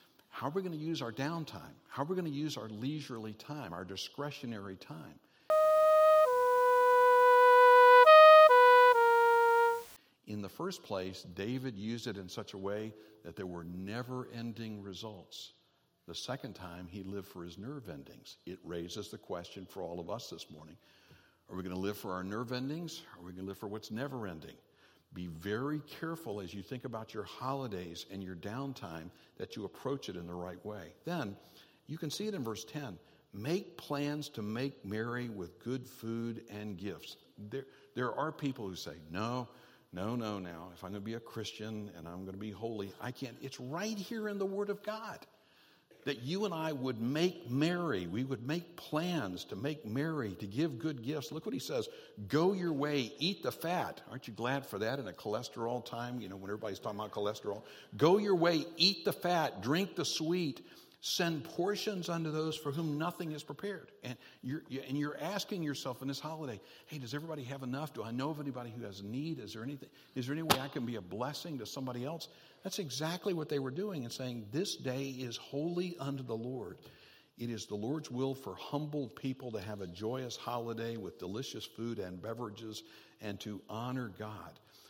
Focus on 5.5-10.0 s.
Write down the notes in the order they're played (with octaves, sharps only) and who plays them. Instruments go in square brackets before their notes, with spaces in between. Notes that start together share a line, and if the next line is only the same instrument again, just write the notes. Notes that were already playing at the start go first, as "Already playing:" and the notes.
Already playing: [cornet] D#5
B4
D#5
B4
A#4